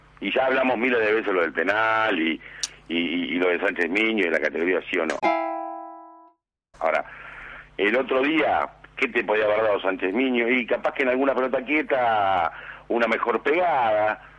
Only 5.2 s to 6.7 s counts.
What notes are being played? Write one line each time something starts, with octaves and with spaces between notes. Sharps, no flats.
E4 F5 G5 G#5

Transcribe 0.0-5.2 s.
Y ya hablamos miles de veces lo del penal y, y, y lo de Sánchez Miño y la categoría sí o no.